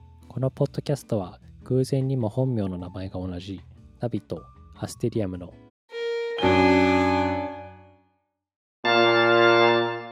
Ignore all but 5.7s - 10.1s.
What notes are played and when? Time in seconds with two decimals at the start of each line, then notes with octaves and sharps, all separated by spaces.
5.91 A#4
6.38 F#2 D4 G#5 G7
8.85 A#2 F5 A5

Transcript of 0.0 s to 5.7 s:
このポッドキャストは偶然にも本名の名前が同じナビとアステリアムの